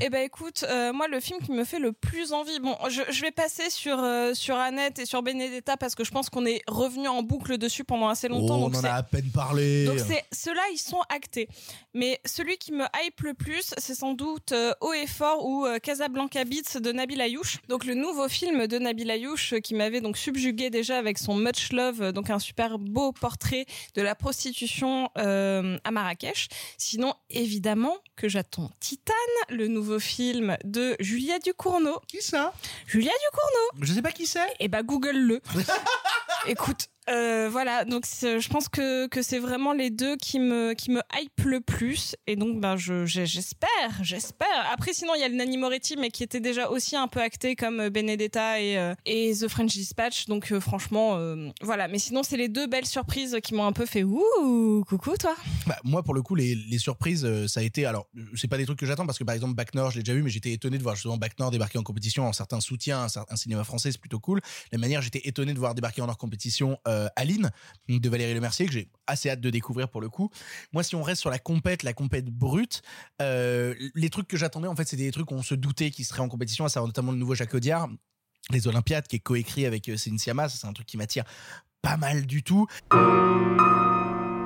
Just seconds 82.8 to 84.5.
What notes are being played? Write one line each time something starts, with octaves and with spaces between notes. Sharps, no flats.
A#2 F#3 A#3 D#6
D#6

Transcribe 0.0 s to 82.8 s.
Eh ben écoute, euh, moi le film qui me fait le plus envie, bon, je, je vais passer sur euh, sur Annette et sur Benedetta parce que je pense qu'on est revenu en boucle dessus pendant assez Oh, longtemps. on donc en a à peine parlé. Donc c'est ceux-là, ils sont actés. Mais celui qui me hype le plus, c'est sans doute euh, Haut et Fort ou euh, Casablanca Beats de Nabil Ayouch. Donc le nouveau film de Nabil Ayouch euh, qui m'avait donc subjugué déjà avec son Much Love, donc un super beau portrait de la prostitution euh, à Marrakech. Sinon, évidemment que j'attends Titane, le nouveau film de Julia Ducournau. Qui ça? Julia Ducournau. Je sais pas qui c'est. Eh ben Google-le. Écoute, euh, voilà, donc je pense que que c'est vraiment les deux qui me qui me hype le plus et donc ben je j'espère, j'espère. Après sinon il y a le Nanny Moretti mais qui était déjà aussi un peu acté comme euh, Benedetta et euh, et The French Dispatch donc franchement voilà, mais sinon c'est les deux belles surprises qui m'ont un peu fait ouh coucou toi. Bah, moi, pour le coup, les, les surprises, ça a été. Alors, c'est pas des trucs que j'attends parce que par exemple, Bac Nord, je l'ai déjà vu, mais j'étais étonné de voir justement Bac Nord débarquer en compétition en certains soutiens, un, cinéma français, c'est plutôt cool. La manière, j'étais étonné de voir débarquer en hors compétition Aline de Valérie Lemercier que j'ai assez hâte de découvrir pour le coup. Moi, si on reste sur la compète, la compète brute, euh, les trucs que j'attendais en fait, c'était des trucs où on se doutait qu'ils seraient en compétition, à savoir notamment le nouveau Jacques Audiard les Olympiades qui est coécrit avec euh, Céline Sciamma, c'est un truc qui m'attire pas mal du tout.